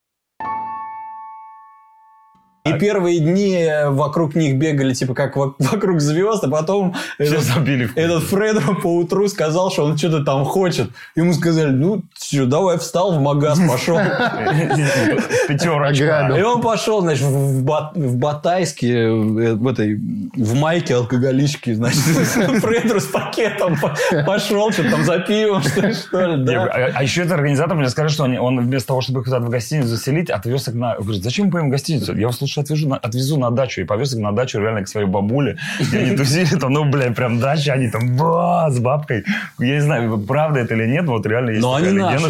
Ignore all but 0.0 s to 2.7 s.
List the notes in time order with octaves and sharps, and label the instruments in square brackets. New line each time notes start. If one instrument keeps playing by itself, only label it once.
[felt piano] A5 C#6